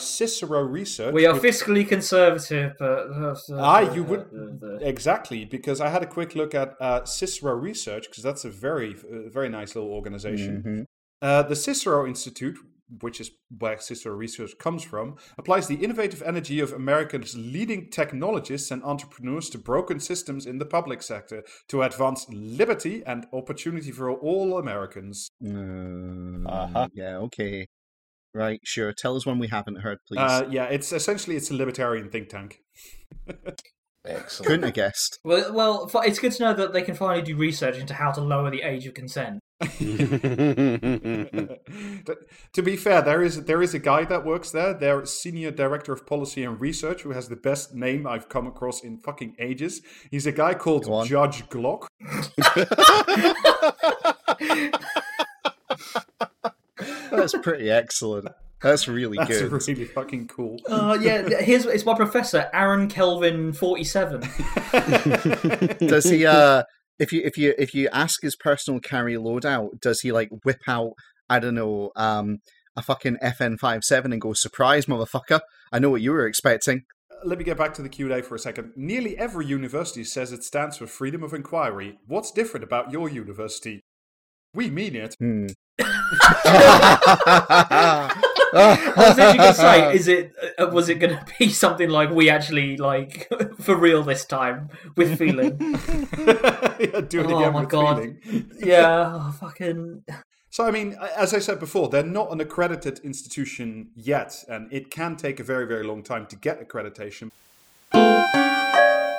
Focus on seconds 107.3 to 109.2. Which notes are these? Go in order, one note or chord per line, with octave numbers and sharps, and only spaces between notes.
G#3 A3 B3 F4 G5
C#4 C#5 F#5 D6
D5 D#5 F5 C#6